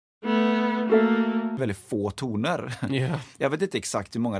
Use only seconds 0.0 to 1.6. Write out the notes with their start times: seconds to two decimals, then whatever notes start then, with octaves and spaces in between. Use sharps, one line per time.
0.24 A3 B3
0.89 A3 A#3 F#4 A4 E5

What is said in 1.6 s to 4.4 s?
väldigt få toner. Ja. Jag vet inte exakt hur många